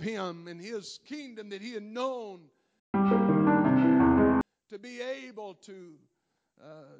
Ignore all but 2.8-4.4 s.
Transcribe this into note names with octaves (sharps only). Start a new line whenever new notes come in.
G3
A#3
D#3
D4
C3
E3
E2
G#3